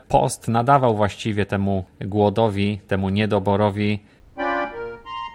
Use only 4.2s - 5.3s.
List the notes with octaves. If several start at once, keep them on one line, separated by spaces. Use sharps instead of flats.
C#4 D4 F4 D5 G5 B5
A#2 A#4
A#5 C6